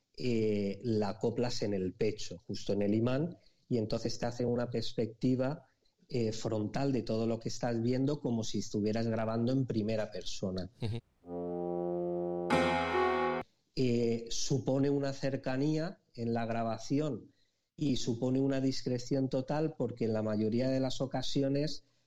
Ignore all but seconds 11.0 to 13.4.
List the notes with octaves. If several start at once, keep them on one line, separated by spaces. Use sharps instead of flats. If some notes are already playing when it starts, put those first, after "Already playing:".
F2
E2 C4
F#4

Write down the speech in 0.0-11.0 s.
eh, la acoplas en el pecho, justo en el imán, y entonces te hace una perspectiva eh, frontal de todo lo que estás viendo como si estuvieras grabando en primera persona.